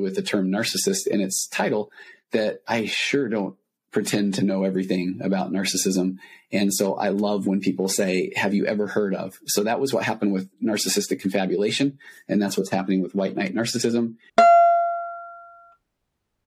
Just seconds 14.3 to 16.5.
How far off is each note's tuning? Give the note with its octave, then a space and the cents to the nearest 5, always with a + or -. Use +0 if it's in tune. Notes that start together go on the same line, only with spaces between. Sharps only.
F5 -30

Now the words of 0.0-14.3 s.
with the term narcissist in its title that i sure don't pretend to know everything about narcissism. And so I love when people say, have you ever heard of? So that was what happened with narcissistic confabulation. And that's what's happening with white knight narcissism.